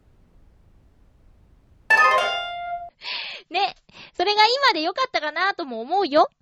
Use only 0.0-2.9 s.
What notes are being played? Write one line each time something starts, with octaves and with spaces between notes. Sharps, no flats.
A5
D#6
C5
D#5
F5